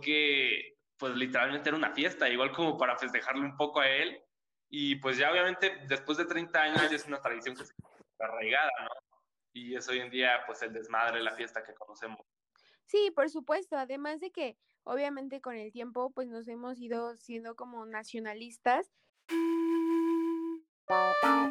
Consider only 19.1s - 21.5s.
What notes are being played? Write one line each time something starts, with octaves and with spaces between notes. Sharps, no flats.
E4
F#3 D5
A#3 C#4 D4 A4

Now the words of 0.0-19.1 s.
que, pues literalmente era una fiesta, igual como para festejarle un poco a él, y pues ya obviamente después de 30 años ya es una tradición que se arraigada, ¿no? Y es hoy en día pues el desmadre, la fiesta que conocemos. Sí, por supuesto, además de que obviamente con el tiempo pues nos hemos ido siendo como nacionalistas